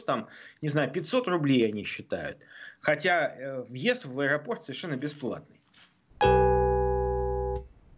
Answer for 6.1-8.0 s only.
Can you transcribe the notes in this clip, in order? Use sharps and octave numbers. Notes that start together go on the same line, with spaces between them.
B1 G4 B4 G#5